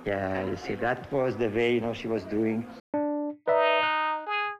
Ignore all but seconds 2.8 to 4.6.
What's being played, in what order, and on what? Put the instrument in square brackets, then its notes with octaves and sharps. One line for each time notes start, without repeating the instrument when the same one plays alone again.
[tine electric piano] D4
[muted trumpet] D#4 [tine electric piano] B4 D5 E5
[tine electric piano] F#6
[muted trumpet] G#4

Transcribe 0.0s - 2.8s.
Yeah, you see, that was the way you know she was doing.